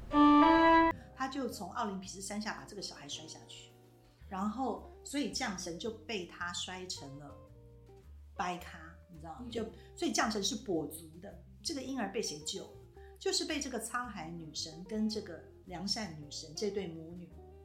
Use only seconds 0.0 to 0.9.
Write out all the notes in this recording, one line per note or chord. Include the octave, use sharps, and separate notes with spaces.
D4
E4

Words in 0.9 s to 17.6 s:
他就从奥林匹斯山下把这个小孩摔下去，然后所以将神就被他摔成了掰咖，你知道吗？就所以将神是跛足的，这个婴儿被谁救了？就是被这个沧海女神跟这个良善女神这对母女